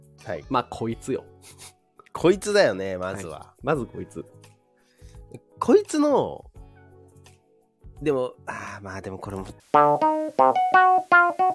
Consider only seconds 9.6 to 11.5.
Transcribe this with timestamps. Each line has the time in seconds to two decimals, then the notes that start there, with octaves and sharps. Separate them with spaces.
9.74 D3
10.02 D#4
10.39 C3
10.56 F#5
10.74 F#4
11.12 F4
11.39 F#4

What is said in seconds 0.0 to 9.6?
はい。はい。まあ、こいつよ。こいつだよね、まずは。まずこいつ。こいつの、でも、ああ、まあでもこれも、